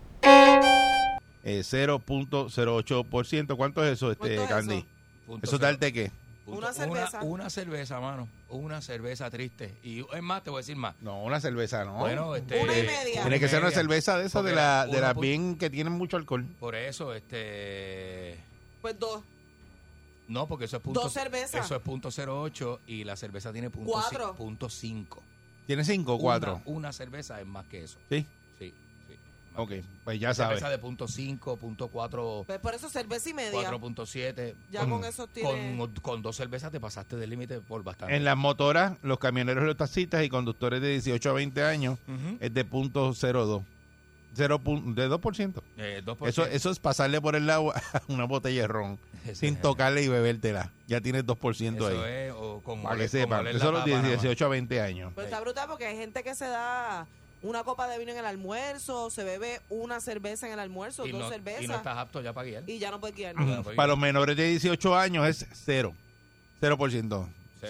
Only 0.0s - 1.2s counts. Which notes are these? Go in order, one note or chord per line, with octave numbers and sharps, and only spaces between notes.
C#4 C5
G5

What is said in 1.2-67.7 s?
eh, 0.08%. ¿Cuánto es eso, este ¿Cuánto es Candy? eso? Punto ¿Eso cero. darte qué? Una cerveza. Una, cerveza, mano. Una cerveza triste. Y es más, te voy a decir más. No, una cerveza, no. Bueno, este, Una y media. Tiene que ser una cerveza de esas, de, la, de las bien que tienen mucho alcohol. Por eso, este... Pues dos. No, porque eso es punto... Dos cervezas. Eso es punto 08 y la cerveza tiene punto, Cuatro. punto 5. ¿Tiene cinco o cuatro? Una, una cerveza es más que eso. Sí. Sí, sí. Ok, pues ya sabes. Cerveza de punto 5, punto 4, Pues por eso cerveza y media. 4.7. Ya con eso tiene... Con, con dos cervezas te pasaste del límite por bastante. En las motoras, los camioneros y los taxistas y conductores de 18 a 20 años es de punto 02. Cero de 2%. Eh, 2%. Eso, eso es pasarle por el agua a una botella de ron sin tocarle y bebértela. Ya tienes 2% Eso ahí. es, o con Para que sepan. Eso los papa nada más. 18 a 20 años. Pues está brutal porque hay gente que se da una copa de vino en el almuerzo, se bebe una cerveza en el almuerzo, Y dos no, cervezas y no estás apto ya para guiar. y ya no puede guiar. Para los menores de 18 años es cero. 0%. Cero.